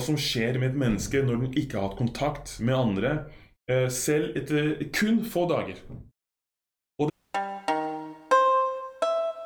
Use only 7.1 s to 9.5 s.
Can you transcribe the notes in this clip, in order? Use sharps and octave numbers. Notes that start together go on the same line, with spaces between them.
G3
D#3
C5
E5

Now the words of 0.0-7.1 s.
som skjer med et menneske når den ikke har hatt kontakt med andre selv etter kun få dager. Og